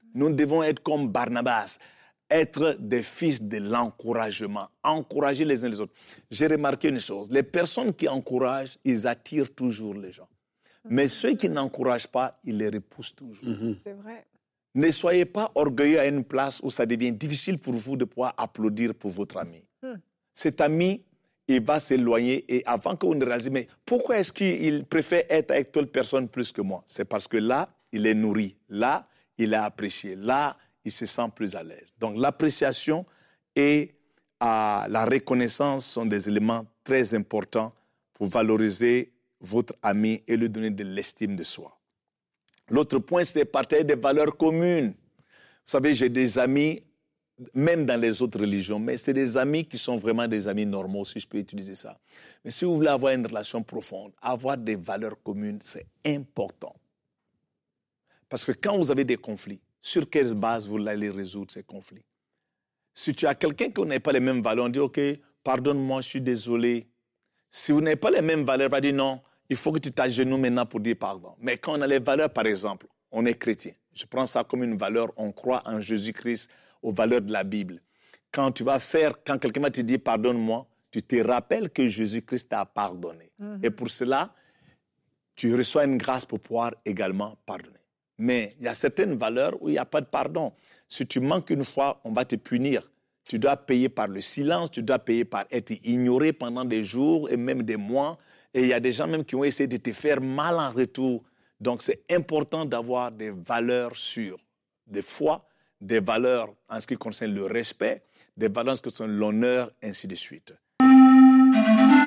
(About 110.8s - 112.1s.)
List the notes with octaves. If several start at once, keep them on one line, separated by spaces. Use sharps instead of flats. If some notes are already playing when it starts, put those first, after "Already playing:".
Already playing: C4
A3
A3
C4
D4